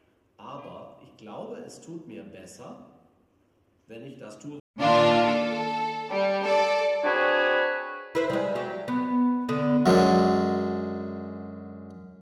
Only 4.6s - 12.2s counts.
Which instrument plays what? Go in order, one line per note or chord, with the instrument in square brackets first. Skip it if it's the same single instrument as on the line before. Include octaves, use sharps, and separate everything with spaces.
[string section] A#2 D#3 D4 F4
A4
G3
A4 D5
[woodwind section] C4 D4 F#4 G#4 B4 C#5
[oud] E4 B4 C5
G3 G#3
F#3 G4
B3
D3 B3 D4
[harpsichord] F#2 D3 F#3 G#3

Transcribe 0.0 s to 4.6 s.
Aber ich glaube, es tut mir besser, wenn ich das tue,